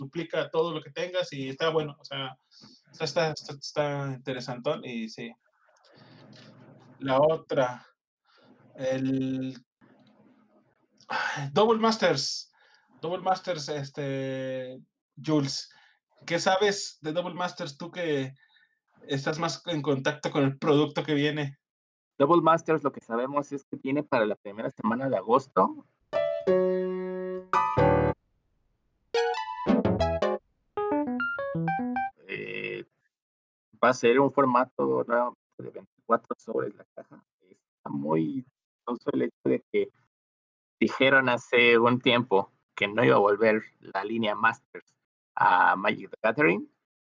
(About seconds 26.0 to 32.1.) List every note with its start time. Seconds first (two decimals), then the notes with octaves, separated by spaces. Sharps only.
26.13 D5 E5
26.47 F#3 C#5
27.53 A5 B5 D6 D#6
27.77 D#1 D4 B4 C#5 G5
29.14 A#4 F#5 G#5 F#6
29.34 A5 B5
29.66 D#3 F#3 G3 A3 B3 C4
29.85 F#2 A2 F3 F#3 G#3
29.99 E2 E5 G#5
30.22 G#3 F#4 C5 D5
30.77 G#4
30.92 D4
31.07 B3
31.20 F6
31.39 C#5
31.55 E3
31.68 G5
31.79 B3
31.96 G5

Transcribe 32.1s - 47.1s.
eh, va a ser un formato nuevamente de 24 sobre la caja. Está muy chistoso el de que dijeron hace un tiempo que no iba a volver la línea Masters a Magic the Gathering.